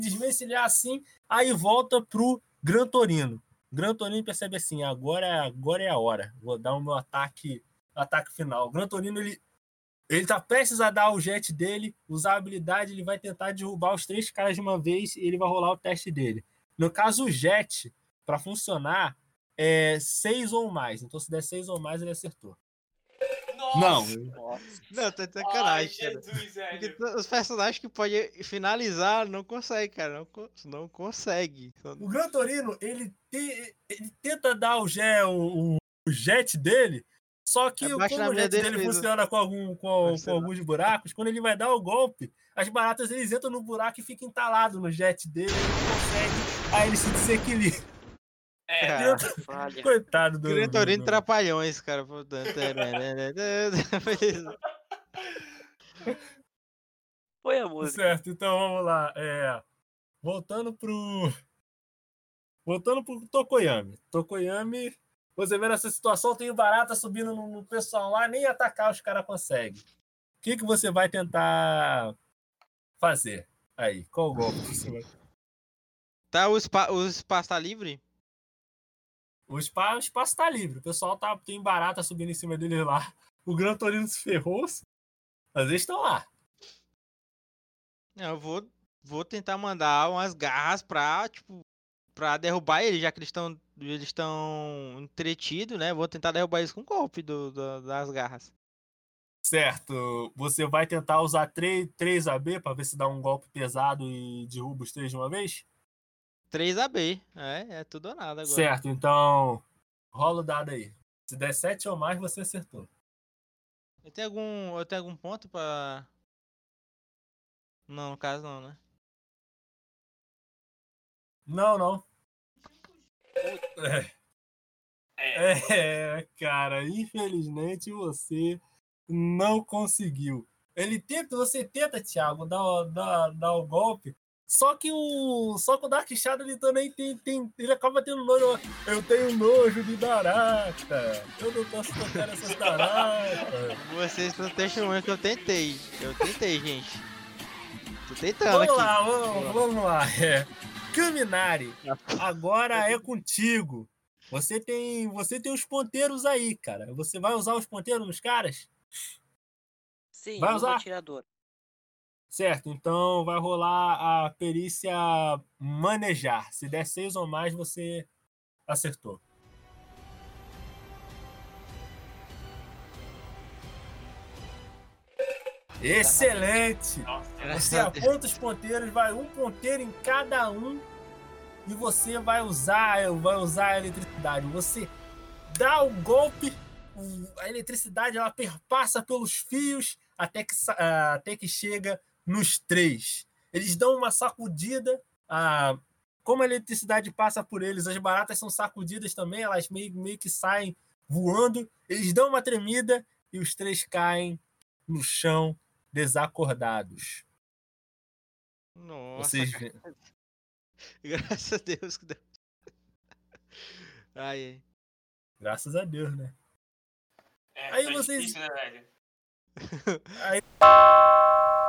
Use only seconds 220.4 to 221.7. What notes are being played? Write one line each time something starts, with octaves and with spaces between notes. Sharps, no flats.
D#5 G5 C6 C#6 E6